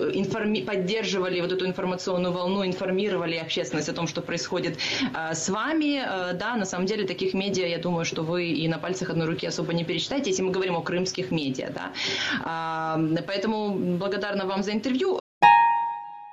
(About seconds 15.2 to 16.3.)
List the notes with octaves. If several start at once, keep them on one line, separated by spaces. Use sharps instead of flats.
G#5 A#5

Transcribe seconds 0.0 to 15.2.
информи- поддерживали вот эту информационную волну, информировали общественность о том, что происходит э, с вами. Э, да, на самом деле таких медиа, я думаю, что вы и на пальцах одной руки особо не перечитаете, если мы говорим о крымских медиа. Да. Э, поэтому благодарна вам за интервью.